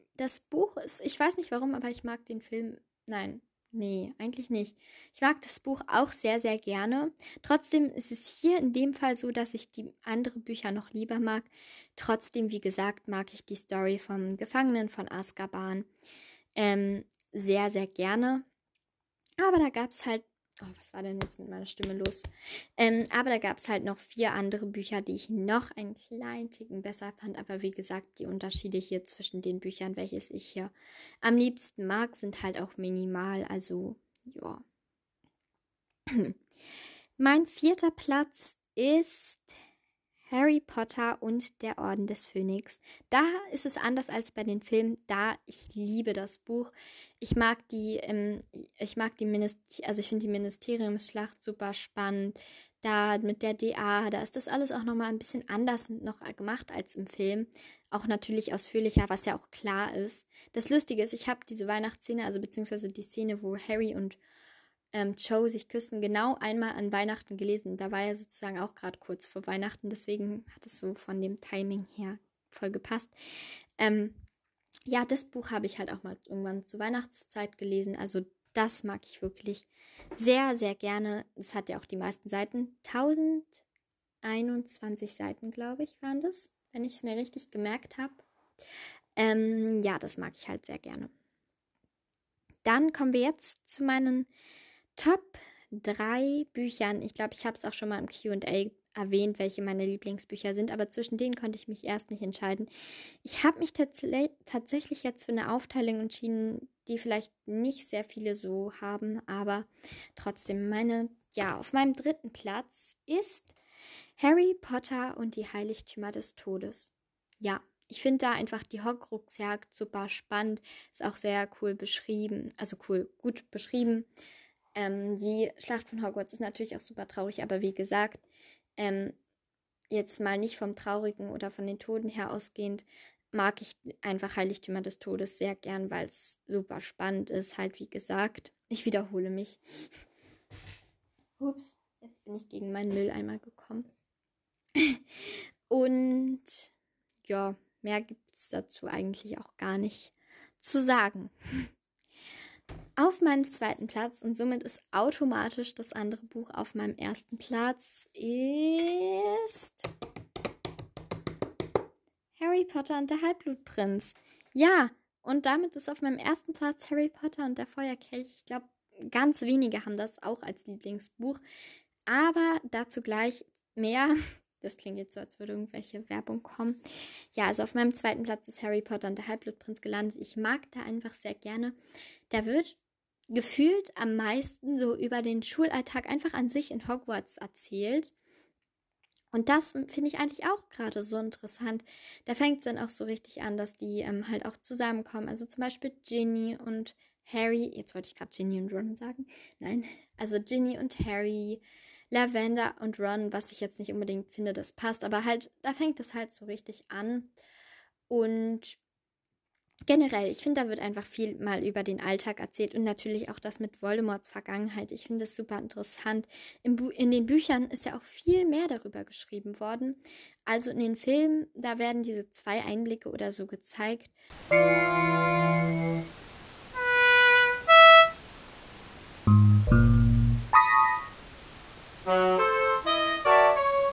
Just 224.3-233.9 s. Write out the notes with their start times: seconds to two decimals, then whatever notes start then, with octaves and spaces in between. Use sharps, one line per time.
224.51 E3 F4 D5 C7 C#7
226.75 B4
227.69 E5
229.27 G#2
229.67 G1 A#2
230.53 A5 B5 C#6 D#6 A#6 B6
232.07 F#3
232.38 A4 C5
232.85 E4 D#5
233.25 F#4 A#4 C#5 D5 E5 A5
233.56 C#5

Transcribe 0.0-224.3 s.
Das Buch ist, ich weiß nicht warum, aber ich mag den Film. Nein, Nee, eigentlich nicht. Ich mag das Buch auch sehr, sehr gerne. Trotzdem ist es hier in dem Fall so, dass ich die anderen Bücher noch lieber mag. Trotzdem, wie gesagt, mag ich die Story vom Gefangenen von Azkaban ähm, sehr, sehr gerne. Aber da gab es halt Oh, was war denn jetzt mit meiner Stimme los? Ähm, aber da gab es halt noch vier andere Bücher, die ich noch ein klein Ticken besser fand. Aber wie gesagt, die Unterschiede hier zwischen den Büchern, welches ich hier am liebsten mag, sind halt auch minimal. Also, ja. mein vierter Platz ist Harry Potter und der Orden des Phönix. Da ist es anders als bei den Filmen. Da ich liebe das Buch. Ich mag die, ähm, ich mag die Minister also ich finde die Ministeriumsschlacht super spannend. Da mit der DA, da ist das alles auch nochmal ein bisschen anders noch gemacht als im Film. Auch natürlich ausführlicher, was ja auch klar ist. Das Lustige ist, ich habe diese Weihnachtsszene, also beziehungsweise die Szene, wo Harry und ähm, Joe sich küssen, genau einmal an Weihnachten gelesen. Da war er sozusagen auch gerade kurz vor Weihnachten, deswegen hat es so von dem Timing her voll gepasst. Ähm, ja, das Buch habe ich halt auch mal irgendwann zur Weihnachtszeit gelesen. Also das mag ich wirklich sehr, sehr gerne. Es hat ja auch die meisten Seiten. 1021 Seiten, glaube ich, waren das, wenn ich es mir richtig gemerkt habe. Ähm, ja, das mag ich halt sehr gerne. Dann kommen wir jetzt zu meinen Top 3 Büchern. Ich glaube, ich habe es auch schon mal im QA erwähnt, welche meine Lieblingsbücher sind, aber zwischen denen konnte ich mich erst nicht entscheiden. Ich habe mich tats tatsächlich jetzt für eine Aufteilung entschieden, die vielleicht nicht sehr viele so haben, aber trotzdem meine, ja, auf meinem dritten Platz ist Harry Potter und die Heiligtümer des Todes. Ja, ich finde da einfach die Hogwarts-Jagd super spannend, ist auch sehr cool beschrieben, also cool, gut beschrieben. Ähm, die Schlacht von Hogwarts ist natürlich auch super traurig, aber wie gesagt, ähm, jetzt mal nicht vom Traurigen oder von den Toten her ausgehend, mag ich einfach Heiligtümer des Todes sehr gern, weil es super spannend ist, halt wie gesagt. Ich wiederhole mich. Ups, jetzt bin ich gegen meinen Mülleimer gekommen. Und ja, mehr gibt es dazu eigentlich auch gar nicht zu sagen. Auf meinem zweiten Platz und somit ist automatisch das andere Buch auf meinem ersten Platz ist Harry Potter und der Halbblutprinz. Ja, und damit ist auf meinem ersten Platz Harry Potter und der Feuerkelch. Ich glaube, ganz wenige haben das auch als Lieblingsbuch. Aber dazu gleich mehr. Das klingt jetzt so, als würde irgendwelche Werbung kommen. Ja, also auf meinem zweiten Platz ist Harry Potter und der Halbblutprinz gelandet. Ich mag da einfach sehr gerne. Der wird gefühlt am meisten so über den Schulalltag einfach an sich in Hogwarts erzählt. Und das finde ich eigentlich auch gerade so interessant. Da fängt es dann auch so richtig an, dass die ähm, halt auch zusammenkommen. Also zum Beispiel Ginny und Harry. Jetzt wollte ich gerade Ginny und Ron sagen. Nein, also Ginny und Harry, Lavender und Ron, was ich jetzt nicht unbedingt finde, das passt. Aber halt, da fängt es halt so richtig an. Und generell, ich finde, da wird einfach viel mal über den Alltag erzählt und natürlich auch das mit Voldemorts Vergangenheit. Ich finde es super interessant. in den Büchern ist ja auch viel mehr darüber geschrieben worden. Also in den Filmen, da werden diese zwei Einblicke oder so gezeigt